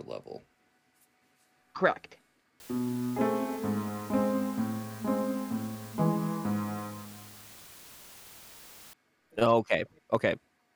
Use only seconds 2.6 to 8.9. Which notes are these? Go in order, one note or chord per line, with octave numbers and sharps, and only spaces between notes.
B2
A3 C4 G#4
G#2
G#3 C4
A2
G#3 C4
A2
E3 G#3
G#2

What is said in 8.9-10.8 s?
Okay. Okay.